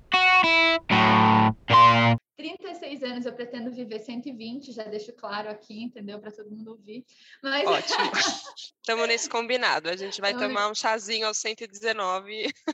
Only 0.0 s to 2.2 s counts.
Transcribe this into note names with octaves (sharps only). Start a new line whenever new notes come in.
F#4
E4
A2 F#3
A#2 C6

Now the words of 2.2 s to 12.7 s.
36 anos, eu pretendo viver 120, já deixo claro aqui, entendeu? Para todo mundo ouvir. Mas... Ótimo. Estamos nesse combinado. A gente vai tomar um chazinho aos 119.